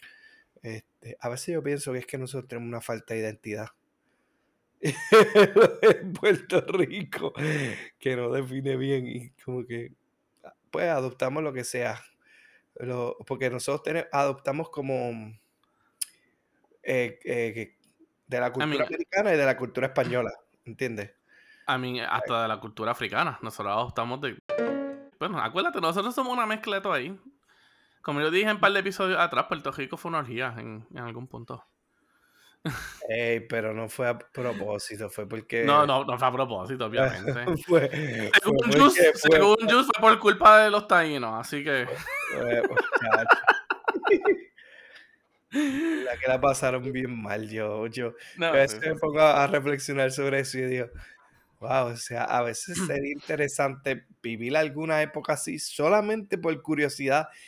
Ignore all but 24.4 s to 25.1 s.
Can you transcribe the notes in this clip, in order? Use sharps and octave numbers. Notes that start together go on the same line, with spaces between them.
D5
A#3
C#4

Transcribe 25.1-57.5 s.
Bueno, acuérdate, nosotros somos una mezcla de todo ahí. Como yo dije en un par de episodios atrás, Puerto Rico fue una orgía en, en algún punto. Ey, pero no fue a propósito, fue porque... No, no, no fue a propósito, obviamente. fue, según fue- según Juice, fue por culpa de los taínos, así que. La que la pasaron bien mal, yo, yo, No, yo a sí, veces sí, me pongo a a reflexionar sobre eso y digo, wow, o sea, a veces sería interesante vivir alguna época así solamente por curiosidad